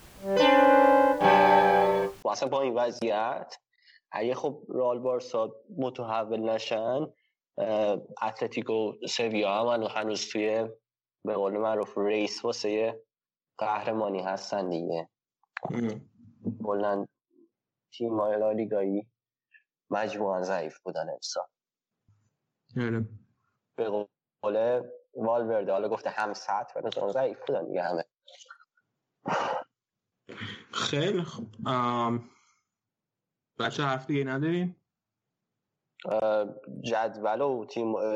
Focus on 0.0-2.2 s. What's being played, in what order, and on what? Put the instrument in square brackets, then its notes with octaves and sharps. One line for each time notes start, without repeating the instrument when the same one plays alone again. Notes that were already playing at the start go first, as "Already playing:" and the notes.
[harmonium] G3
[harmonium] C#4 C5 [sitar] D4 B4
[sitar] G2 C3 F#3 [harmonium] G5 G#5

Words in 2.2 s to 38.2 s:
با اصلا با این وضعیت اگه خب رال بارسا متحول نشن اتلتیکو سویا هم هنوز توی به قول معروف ریس واسه قهرمانی هستن دیگه. کلا تیم های لالیگایی مجموعا ضعیف بودن امسال. آره. به قول والورده حالا گفته هم سطح و ضعیف بودن دیگه همه. خیلی خوب. بچه حرف دیگه ندارین؟ اه، جدول و تیم